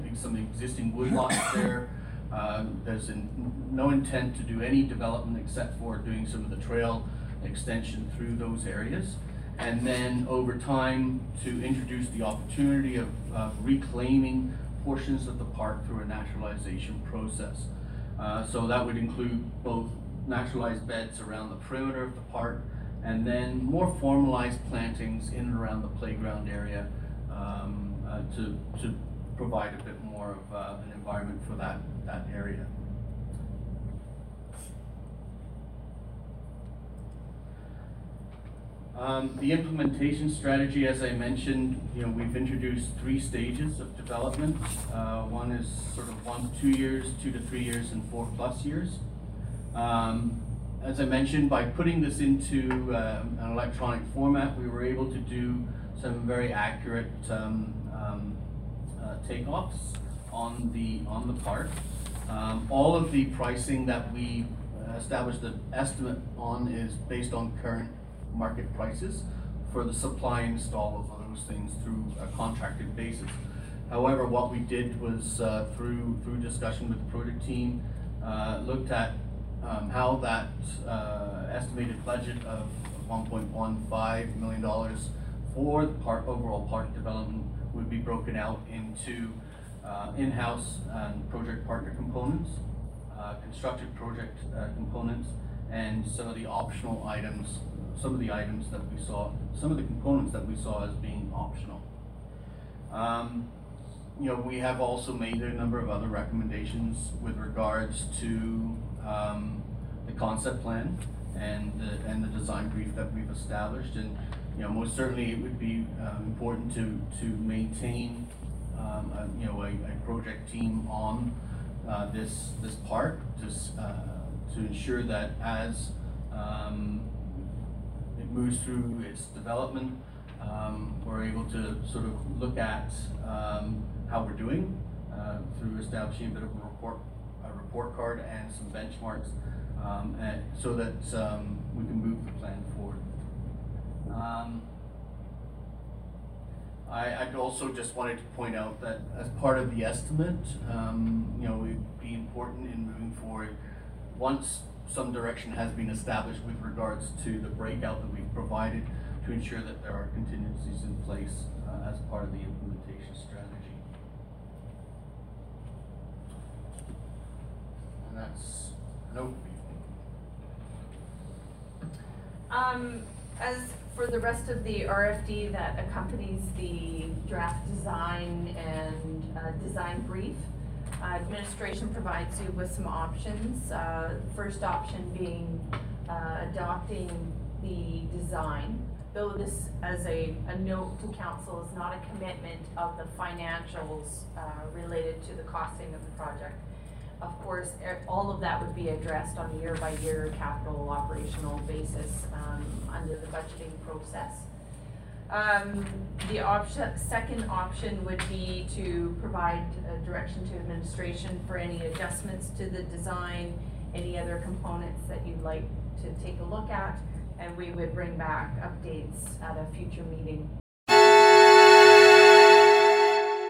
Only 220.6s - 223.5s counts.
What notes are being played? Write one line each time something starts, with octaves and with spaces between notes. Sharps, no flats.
F#4 G#4 E5 A5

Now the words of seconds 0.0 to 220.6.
some existing woodlots there. Um, there's in, no intent to do any development except for doing some of the trail extension through those areas. And then over time to introduce the opportunity of, of reclaiming portions of the park through a naturalization process. Uh, so that would include both naturalized beds around the perimeter of the park and then more formalized plantings in and around the playground area um, uh, to, to provide a bit more of uh, an environment for that, that area. Um, the implementation strategy, as I mentioned, you know, we've introduced three stages of development. Uh, one is sort of one to two years, two to three years, and four plus years. Um, as I mentioned, by putting this into uh, an electronic format, we were able to do some very accurate um, um, uh, takeoffs on the on the park. Um, all of the pricing that we established the estimate on is based on current market prices for the supply and install of those things through a contracted basis. However, what we did was uh, through through discussion with the project team, uh, looked at um, how that uh, estimated budget of 1.15 million dollars for the park overall park development would be broken out into uh, in-house and project partner components, uh, constructed project uh, components, and some of the optional items, some of the items that we saw, some of the components that we saw as being optional. Um, you know, we have also made a number of other recommendations with regards to um, the concept plan and the, and the design brief that we've established. And, you know, most certainly it would be um, important to, to maintain, um, a, you know, a, a project team on uh, this, this park to, s- uh, to ensure that as um, moves through its development, um, we're able to sort of look at um, how we're doing uh, through establishing a bit of a report, a report card and some benchmarks, um, and so that um, we can move the plan forward. Um, I, also just wanted to point out that as part of the estimate, um, you know, it'd be important in moving forward, once some direction has been established with regards to the breakout that we've provided, to ensure that there are contingencies in place uh, as part of the implementation strategy. And that's an overview. Um, as for the rest of the RFD that accompanies the draft design and, uh, design brief, uh, administration provides you with some options. Uh, first option being, uh, adopting the design. Though this, as a, a note to council, is not a commitment of the financials, uh, related to the costing of the project. Of course, all of that would be addressed on a year-by-year capital operational basis, um, under the budgeting process. Um, the option, second option would be to provide uh, direction to administration for any adjustments to the design, any other components that you'd like to take a look at, and we would bring back updates at a future meeting.